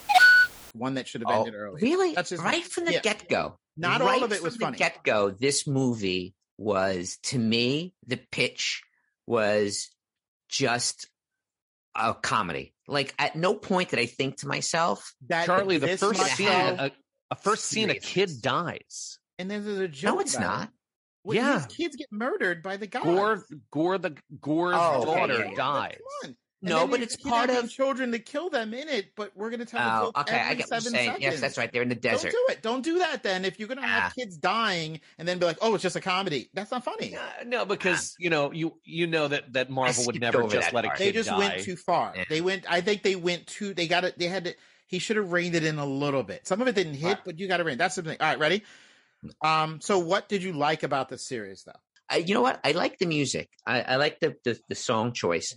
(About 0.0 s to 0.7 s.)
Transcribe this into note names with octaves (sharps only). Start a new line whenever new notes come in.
G#5
F#5
F#6